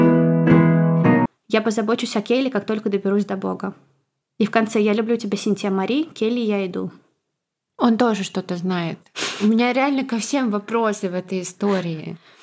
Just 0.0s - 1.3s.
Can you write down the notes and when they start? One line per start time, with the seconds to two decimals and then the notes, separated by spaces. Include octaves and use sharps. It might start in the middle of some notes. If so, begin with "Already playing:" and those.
Already playing: E3 G#3 B3 E4
0.47 E3 G#3 B3 E4
1.04 B2 F#3 A#3 D#4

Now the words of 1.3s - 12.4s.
Я позабочусь о Келли, как только доберусь до Бога. И в конце «Я люблю тебя, Синтия Мари, Келли, я иду». Он тоже что-то знает. У меня реально ко всем вопросы в этой истории.